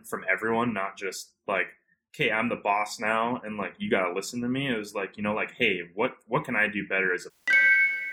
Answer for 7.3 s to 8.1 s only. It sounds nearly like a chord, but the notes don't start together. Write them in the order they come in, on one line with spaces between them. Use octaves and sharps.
B6 G6 C#7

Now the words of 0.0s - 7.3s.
from everyone, not just like, okay, I'm the boss now, and like you gotta listen to me. It was like, you know, like, hey, what what can I do better as a